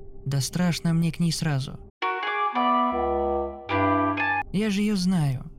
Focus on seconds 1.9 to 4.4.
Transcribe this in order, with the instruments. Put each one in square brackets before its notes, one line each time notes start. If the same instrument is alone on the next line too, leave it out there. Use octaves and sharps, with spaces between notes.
[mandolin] F#4 A#4
G#4 D6
[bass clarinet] B3 [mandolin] D5 E5
[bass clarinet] C#2
[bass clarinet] G2 [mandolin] D4 E4 G4
[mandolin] G#5 A5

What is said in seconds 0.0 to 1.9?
«Да страшно мне к ней сразу.